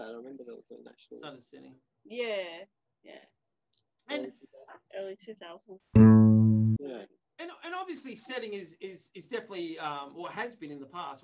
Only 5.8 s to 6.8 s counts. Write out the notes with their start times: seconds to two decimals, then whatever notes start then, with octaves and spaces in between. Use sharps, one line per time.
5.95 A2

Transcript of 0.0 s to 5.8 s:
I remember there was a national. Started nationals. setting. yeah yeah And early 2000s. early 2000s.